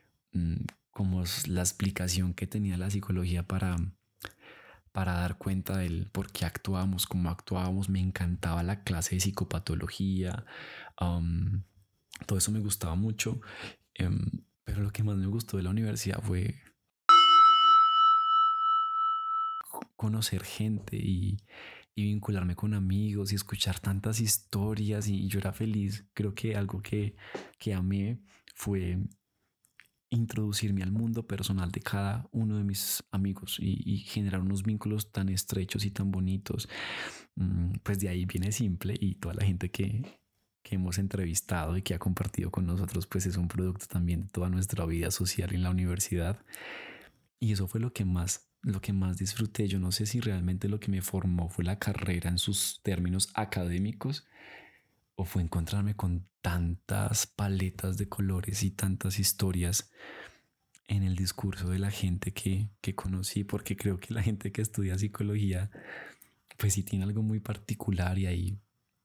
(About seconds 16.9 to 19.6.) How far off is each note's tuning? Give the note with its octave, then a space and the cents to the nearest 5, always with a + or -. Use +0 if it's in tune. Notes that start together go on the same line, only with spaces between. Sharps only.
E6 -5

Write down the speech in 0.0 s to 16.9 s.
mm, como la explicación que tenía la psicología para, para dar cuenta del por qué actuábamos, cómo actuábamos, me encantaba la clase de psicopatología, todo eso me gustaba mucho. Em, pero lo que más me gustó de la universidad fue